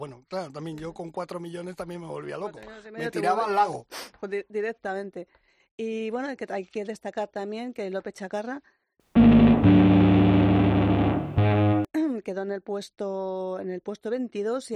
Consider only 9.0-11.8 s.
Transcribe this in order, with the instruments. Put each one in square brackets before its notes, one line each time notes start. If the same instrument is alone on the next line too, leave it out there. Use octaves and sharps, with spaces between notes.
[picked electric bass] G#1 A3 A#3
D2 G#2 F#3 D4
G#2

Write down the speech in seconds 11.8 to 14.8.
quedó en el puesto en el puesto 22 y.